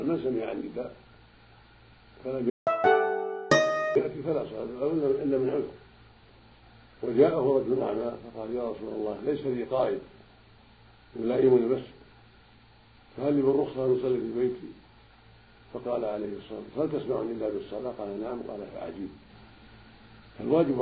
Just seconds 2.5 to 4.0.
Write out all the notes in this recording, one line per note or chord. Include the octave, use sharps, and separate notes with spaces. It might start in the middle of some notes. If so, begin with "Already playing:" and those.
E5
G4 A4 F#5
D#5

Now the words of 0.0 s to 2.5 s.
عليه وسلم من سمع النداء فلم